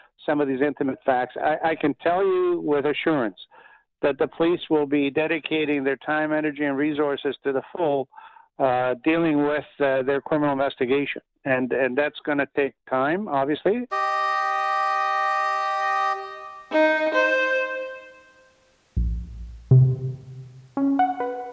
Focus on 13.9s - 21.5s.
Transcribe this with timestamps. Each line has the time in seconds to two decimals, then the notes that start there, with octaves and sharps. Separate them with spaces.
13.92 G4 D#5
16.72 D#4
17.14 C5
18.97 A#1
19.71 C3
20.77 C#4
20.99 F#5
21.20 B4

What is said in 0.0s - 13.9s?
some of these intimate facts. I, I can tell you with assurance that the police will be dedicating their time, energy, and resources to the full uh, dealing with uh, their criminal investigation, and and that's going to take time, obviously,